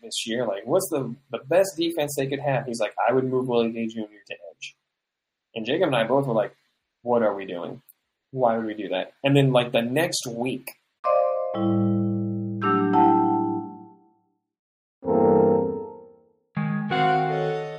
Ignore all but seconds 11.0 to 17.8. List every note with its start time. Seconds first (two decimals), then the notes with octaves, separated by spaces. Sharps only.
11.04 C5 D5 D#5 F5 C6 D6
11.54 A2 G3 E4
12.62 F#3 A3 D4 G4 E6 G6
12.94 E4 G4 F#5 G5 A5 A#5
15.06 E2 G2 A#3 C4 A4 A#4
16.57 D#3 G#3
16.90 D#3 C4 F#4 F5 F#5
17.26 A4 C#5 D#5